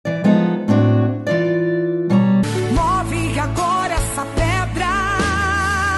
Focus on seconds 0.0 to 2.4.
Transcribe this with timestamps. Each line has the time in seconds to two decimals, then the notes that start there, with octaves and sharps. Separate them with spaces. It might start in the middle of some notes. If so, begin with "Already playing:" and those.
0.05 E3 D5
0.24 F3 G#3 B3 D#4 A4
0.68 A2 C4 D4 F#4
1.27 E3 F4 D5
2.10 B2 G3 C#5 G#5 A#5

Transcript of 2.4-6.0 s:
move agora essa pedra.